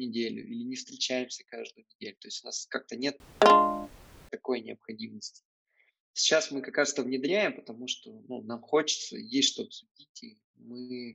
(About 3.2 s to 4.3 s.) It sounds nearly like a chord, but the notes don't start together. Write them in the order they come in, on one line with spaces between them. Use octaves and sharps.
G#3 F4 D4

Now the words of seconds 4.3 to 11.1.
такой необходимости. Сейчас мы как раз это внедряем, потому что ну, нам хочется, есть что обсудить, и мы